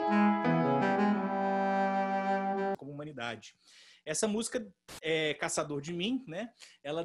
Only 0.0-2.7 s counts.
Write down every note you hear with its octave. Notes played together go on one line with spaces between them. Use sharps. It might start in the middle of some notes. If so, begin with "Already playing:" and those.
Already playing: E4 G#4
G#3
E3 B3
C#3
G3
G#3
G3
G3